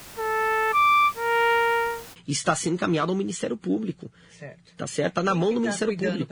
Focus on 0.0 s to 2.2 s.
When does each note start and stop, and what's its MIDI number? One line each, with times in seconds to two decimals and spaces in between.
0.18 0.70 69
0.73 1.08 86
1.17 2.03 70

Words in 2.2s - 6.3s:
Está sendo encaminhado ao Ministério Público. Certo. Tá certo? Está na mão do tá Ministério cuidando Público.